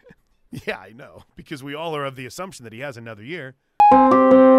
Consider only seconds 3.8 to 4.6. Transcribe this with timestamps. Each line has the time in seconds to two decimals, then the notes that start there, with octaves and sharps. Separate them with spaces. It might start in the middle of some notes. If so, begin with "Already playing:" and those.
Already playing: G#5
3.91 C4
4.11 G4
4.31 C4